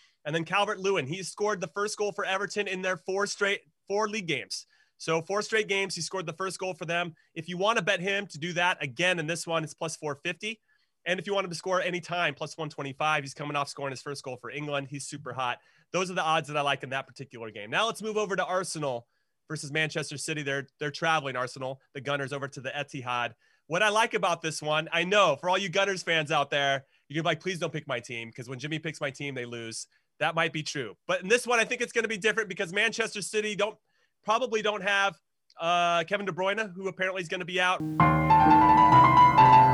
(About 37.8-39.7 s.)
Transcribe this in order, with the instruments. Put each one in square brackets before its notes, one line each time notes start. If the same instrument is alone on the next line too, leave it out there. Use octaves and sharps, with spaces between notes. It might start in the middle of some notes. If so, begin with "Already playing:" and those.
Already playing: [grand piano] D#3
D#2 C6
A5
G5
D#3 A5
B5
A5
B5
C2 B5
C6
B5
C3 A5
B5
A5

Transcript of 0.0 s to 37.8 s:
And then Calvert Lewin, he scored the first goal for Everton in their four straight four league games. So four straight games, he scored the first goal for them. If you want to bet him to do that again in this one, it's plus 450. And if you want him to score any time, plus 125, he's coming off scoring his first goal for England. He's super hot. Those are the odds that I like in that particular game. Now let's move over to Arsenal versus Manchester City. They're they're traveling Arsenal, the Gunners over to the Etihad. What I like about this one, I know for all you Gunners fans out there, you're like, please don't pick my team because when Jimmy picks my team, they lose that might be true. But in this one, I think it's going to be different because Manchester City don't probably don't have uh, Kevin De Bruyne, who apparently is going to be out.